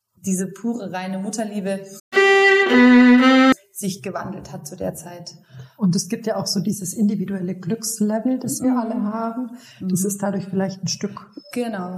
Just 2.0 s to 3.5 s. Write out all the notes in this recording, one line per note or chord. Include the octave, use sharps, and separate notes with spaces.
G4
B3
C4